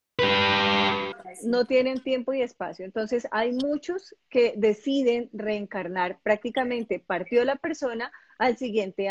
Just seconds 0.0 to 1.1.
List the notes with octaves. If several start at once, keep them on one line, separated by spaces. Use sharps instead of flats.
G4 B4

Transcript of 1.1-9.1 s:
no tienen tiempo y espacio. Entonces hay muchos que deciden reencarnar. Prácticamente partió la persona al siguiente